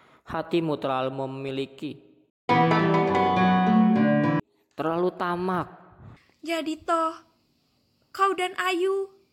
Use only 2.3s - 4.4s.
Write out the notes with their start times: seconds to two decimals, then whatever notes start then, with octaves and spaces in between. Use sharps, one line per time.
2.49 E3 B3
2.71 A3
2.79 G3
2.94 B3
3.07 F#2
3.15 B3
3.36 F#3
3.66 A3
3.96 D3
4.23 E3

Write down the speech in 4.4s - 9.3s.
terlalu tamak. Jadi toh, kau dan Ayu